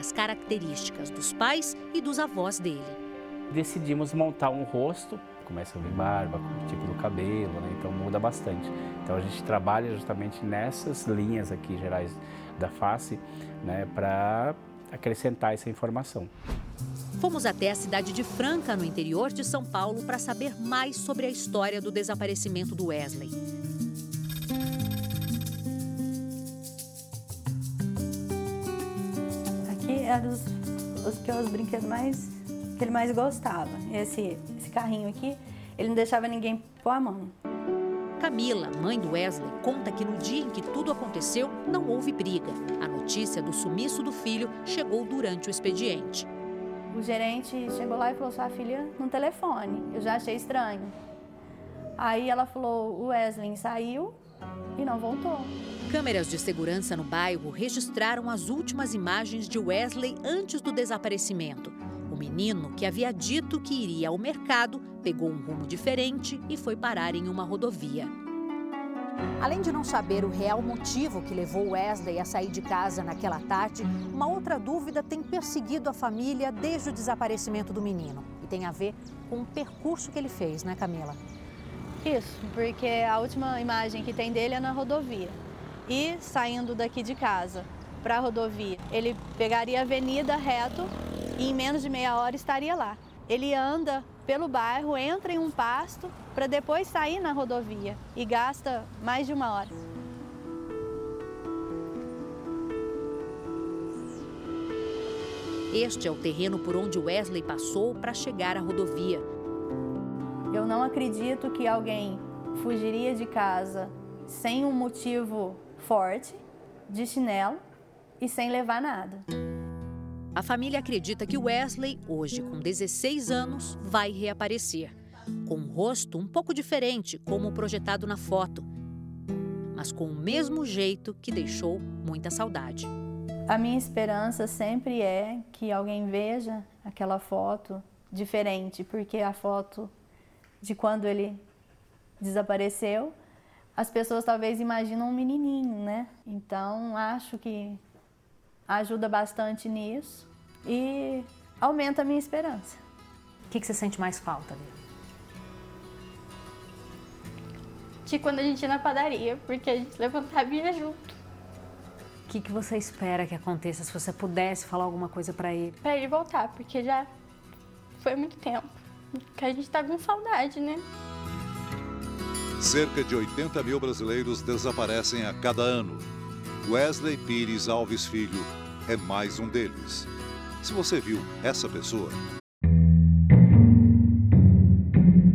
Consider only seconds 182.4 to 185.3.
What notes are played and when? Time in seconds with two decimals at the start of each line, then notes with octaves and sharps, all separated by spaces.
182.64 E2
183.30 A1 B2 F3
183.50 E2 G#2 A3 A#3
184.32 E2 G2 C3 F#3
184.94 D1 G1 F3 F#3